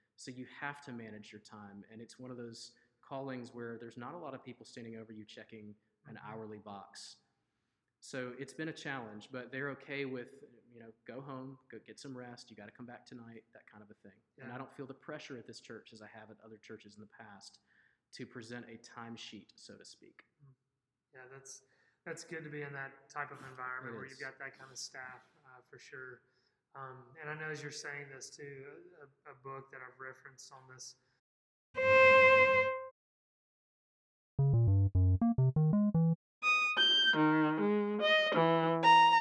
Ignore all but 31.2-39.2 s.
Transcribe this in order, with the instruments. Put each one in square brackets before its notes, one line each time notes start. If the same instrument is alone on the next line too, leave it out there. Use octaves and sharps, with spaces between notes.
[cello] C5
[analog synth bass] C#3
A#2
G2
F#2
A#3
C3
D#3
G#3
E3
[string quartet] D#6
G6
D#3
G#3
D#5
E3
A#5